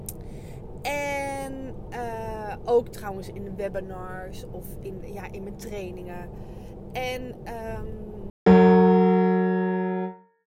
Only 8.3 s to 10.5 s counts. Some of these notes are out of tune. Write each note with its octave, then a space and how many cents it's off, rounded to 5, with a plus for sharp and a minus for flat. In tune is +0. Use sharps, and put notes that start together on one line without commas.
F#3 +0 A#4 -45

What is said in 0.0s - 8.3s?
En uh, ook trouwens in de webinars of in, ja, in mijn trainingen. En, um,